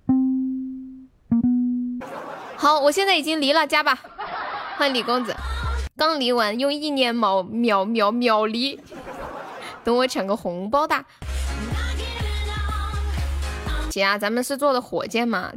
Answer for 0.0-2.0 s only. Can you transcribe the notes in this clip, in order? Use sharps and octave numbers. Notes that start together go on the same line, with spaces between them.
C4
A#3
B3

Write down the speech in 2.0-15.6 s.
好，我现在已经离了，加吧。欢迎李公子，刚离完，用意念秒秒秒秒离。等我抢个红包大。姐啊，咱们是坐的火箭吗？